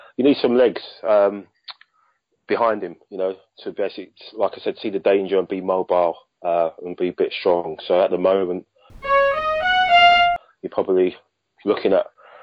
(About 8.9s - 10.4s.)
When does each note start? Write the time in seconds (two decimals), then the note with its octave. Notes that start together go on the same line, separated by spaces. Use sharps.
9.08 C#5
9.37 D#5
9.64 F#5
9.93 F5